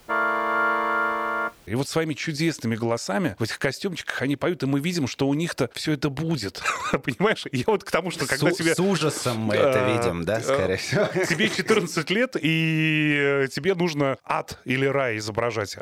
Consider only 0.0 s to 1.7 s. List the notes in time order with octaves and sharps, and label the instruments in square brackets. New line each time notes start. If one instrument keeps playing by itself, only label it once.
[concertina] A3 E4 A#4 D5 F5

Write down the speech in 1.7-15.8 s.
И вот своими чудесными голосами в этих костюмчиках они поют, и мы видим, что у них-то все это будет. Понимаешь? Я вот к тому, что когда тебе... С ужасом мы это видим, да, скорее всего? Тебе 14 лет, и тебе нужно ад или рай изображать.